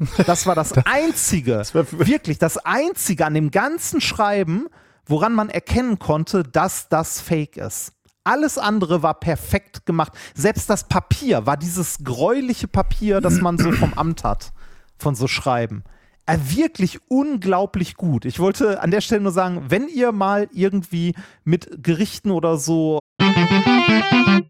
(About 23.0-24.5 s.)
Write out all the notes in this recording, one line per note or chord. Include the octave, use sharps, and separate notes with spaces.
G3 A4
F3
G3
B3 G4
F4
A3 E4
G4
B3 F4
G3